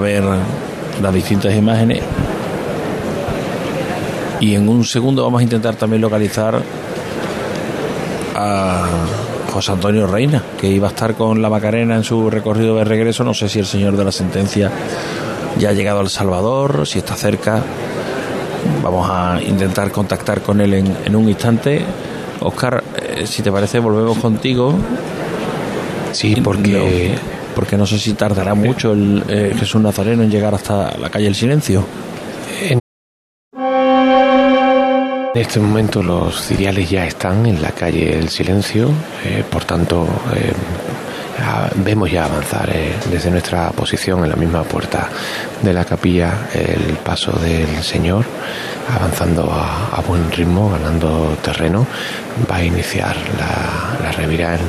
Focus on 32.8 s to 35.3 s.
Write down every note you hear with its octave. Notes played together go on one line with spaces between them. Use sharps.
C4 C#5 G5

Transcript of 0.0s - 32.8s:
ver las distintas imágenes. Y en un segundo vamos a intentar también localizar a José Antonio Reina, que iba a estar con la Macarena en su recorrido de regreso. No sé si el señor de la sentencia ya ha llegado al Salvador, si está cerca. Vamos a intentar contactar con él en, en un instante. Oscar, eh, si te parece, volvemos contigo. Sí, porque porque no sé si tardará mucho el eh, Jesús Nazareno en llegar hasta la calle El Silencio. En